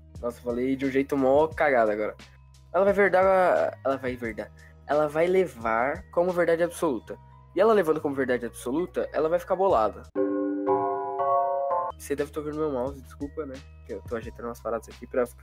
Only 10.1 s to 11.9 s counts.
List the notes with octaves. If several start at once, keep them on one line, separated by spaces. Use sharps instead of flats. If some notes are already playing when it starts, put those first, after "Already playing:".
D4 G4 C5
G4 C5 F5 G#5 B5
C#5 F5 A#5 C#6
C5 E5 A5 C6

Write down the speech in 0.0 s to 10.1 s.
Nossa, falei de um jeito mó cagado agora. Ela vai verdade. Ela vai verdade. Ela vai levar como verdade absoluta. E ela levando como verdade absoluta, ela vai ficar bolada.